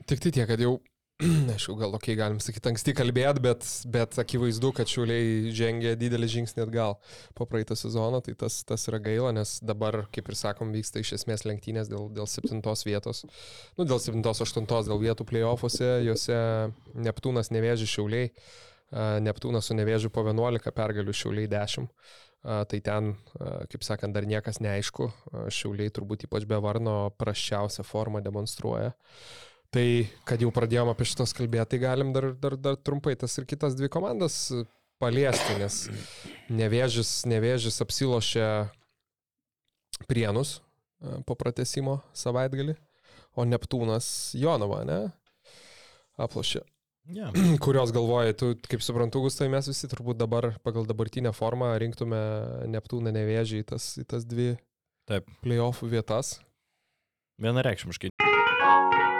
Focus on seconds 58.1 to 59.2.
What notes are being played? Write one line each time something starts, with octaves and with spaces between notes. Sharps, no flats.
G#4
A#4
B4
F#3 A#3 C#4 C#5
A#4
B4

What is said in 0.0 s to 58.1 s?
Tik tai tiek, kad jau, aišku, gal ok, galim sakyti, anksti kalbėt, bet, bet akivaizdu, kad šiuliai žengė didelį žingsnį atgal po praeitą sezoną, tai tas, tas yra gaila, nes dabar, kaip ir sakom, vyksta iš esmės lenktynės dėl, dėl septintos vietos, nu, dėl septintos, aštuntos, dėl vietų playoffuose, juose Neptūnas nevėži šiuliai. Neptūnas su nevėžiu po 11 pergalių, šiauliai 10. Tai ten, kaip sakant, dar niekas neaišku. Šiauliai turbūt ypač be varno praščiausią formą demonstruoja. Tai, kad jau pradėjome apie šitos kalbėti, tai galim dar, dar, dar trumpai tas ir kitas dvi komandas paliesti, nes nevėžis, nevėžis apsilošė prienus po pratesimo savaitgalį, o Neptūnas Jonava, ne? Aplošė Yeah. Kurios galvoja, tu, kaip suprantu, Gustai, mes visi turbūt dabar pagal dabartinę formą rinktume Neptūną nevėžį į tas, į tas dvi Taip. playoffų vietas. Vienareikšmiškai,